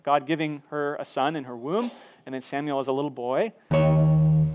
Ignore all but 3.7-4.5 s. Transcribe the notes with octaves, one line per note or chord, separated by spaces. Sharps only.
D#2 C#5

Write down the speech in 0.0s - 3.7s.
God giving her a son in her womb, and then Samuel as a little boy.